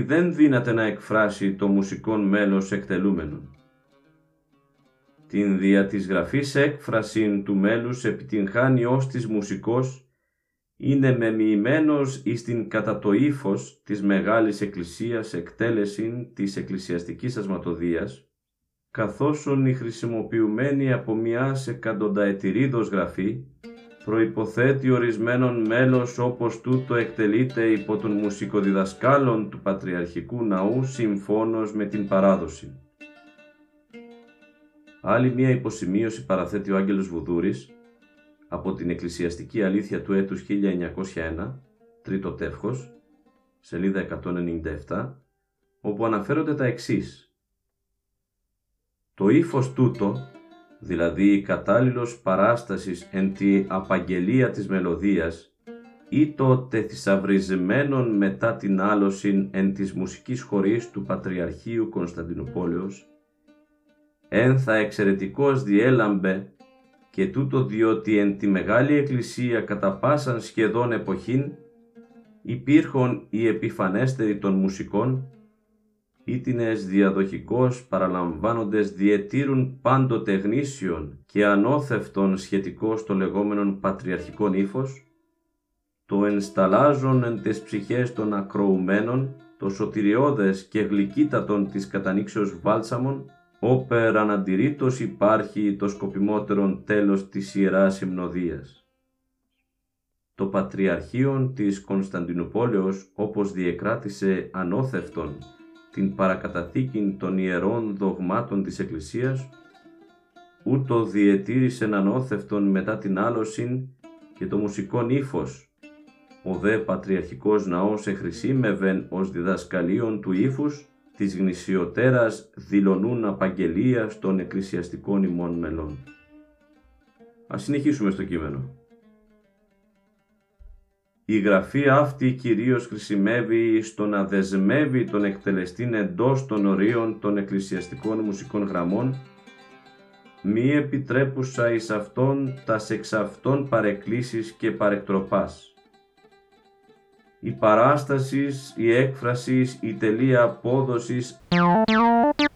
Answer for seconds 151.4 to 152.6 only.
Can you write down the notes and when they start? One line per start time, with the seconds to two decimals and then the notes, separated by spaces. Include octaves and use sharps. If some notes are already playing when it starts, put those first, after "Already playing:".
151.52 F3
151.75 A3
151.88 A3
151.99 A#3
152.23 D4
152.39 D4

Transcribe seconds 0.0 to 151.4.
δεν δύναται να εκφράσει το μουσικόν μέλος εκτελούμενον την δια της γραφής έκφρασιν του μέλους επιτυγχάνει ως της μουσικός, είναι μεμοιημένος εις την κατά το ύφος της Μεγάλης Εκκλησίας εκτέλεσιν της εκκλησιαστικής ασματοδίας, καθώς η χρησιμοποιουμένη από μιας εκατονταετηρίδος γραφή, προϋποθέτει ορισμένον μέλος όπως τούτο εκτελείται υπό των μουσικοδιδασκάλων του Πατριαρχικού Ναού συμφώνως με την παράδοση. Άλλη μία υποσημείωση παραθέτει ο Άγγελος Βουδούρης από την Εκκλησιαστική Αλήθεια του έτους 1901, τρίτο τεύχος, σελίδα 197, όπου αναφέρονται τα εξής. Το ύφος τούτο, δηλαδή η κατάλληλος παράστασης εν τη απαγγελία της μελωδίας ή το τεθισαυρισμένον μετά την άλωση εν της μουσικής χωρής του Πατριαρχείου Κωνσταντινούπολεως, ένθα εξαιρετικός διέλαμπε και τούτο διότι εν τη Μεγάλη Εκκλησία κατά πάσαν σχεδόν εποχήν υπήρχον οι επιφανέστεροι των μουσικών ήτινες διαδοχικώς παραλαμβάνοντες διετήρουν πάντοτε γνήσιον και ανώθευτον σχετικό στο λεγόμενον πατριαρχικόν ύφος, το ενσταλάζον εν τες ψυχές των ακροουμένων, το σωτηριώδες και γλυκύτατον της κατανήξεως βάλσαμον, όπερ αναντηρήτως υπάρχει το σκοπιμότερον τέλος της Ιεράς Υμνοδίας. Το Πατριαρχείο της Κωνσταντινούπολεως όπως διεκράτησε ανώθευτον την παρακαταθήκη των ιερών δογμάτων της Εκκλησίας, ούτω διετήρησε ανώθευτον μετά την άλωσιν και το μουσικό ύφος, ο δε πατριαρχικός ναός εχρησίμευεν ως διδασκαλίων του ύφους της γνησιωτέρας δηλωνούν απαγγελία των εκκλησιαστικών ημών μελών. Ας συνεχίσουμε στο κείμενο. Η γραφή αυτή κυρίως χρησιμεύει στο να δεσμεύει τον εκτελεστήν εντός των ορίων των εκκλησιαστικών μουσικών γραμμών μη επιτρέπουσα εις αυτόν τας εξ αυτών παρεκκλήσεις και παρεκτροπάς η παράστασης, η έκφρασης, η τελεία απόδοσης